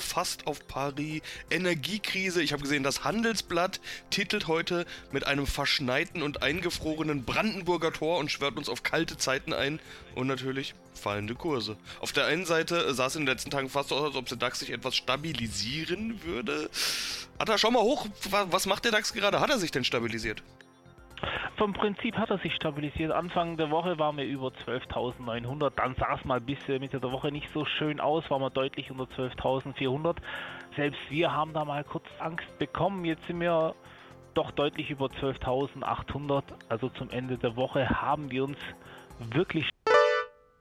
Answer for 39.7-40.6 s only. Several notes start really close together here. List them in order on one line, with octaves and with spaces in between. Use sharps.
A4 B4 D5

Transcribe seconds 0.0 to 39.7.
fast auf Pari, Energiekrise. Ich habe gesehen, das Handelsblatt titelt heute mit einem verschneiten und eingefrorenen Brandenburger Tor und schwört uns auf kalte Zeiten ein. Und natürlich fallende Kurse. Auf der einen Seite sah es in den letzten Tagen fast so aus, als ob der DAX sich etwas stabilisieren würde. Atta, schau mal hoch. Was macht der DAX gerade? Hat er sich denn stabilisiert? Vom Prinzip hat er sich stabilisiert. Anfang der Woche waren wir über 12.900. Dann sah es mal bis Mitte der Woche nicht so schön aus, waren wir deutlich unter 12.400. Selbst wir haben da mal kurz Angst bekommen. Jetzt sind wir doch deutlich über 12.800. Also zum Ende der Woche haben wir uns wirklich